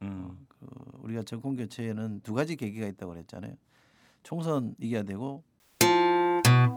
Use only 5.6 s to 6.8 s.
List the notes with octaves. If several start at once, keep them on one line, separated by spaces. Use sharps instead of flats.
F3
B2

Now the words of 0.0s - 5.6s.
음. 어, 그 우리가 정권 교체에는 두 가지 계기가 있다고 그랬잖아요. 총선 이겨야 되고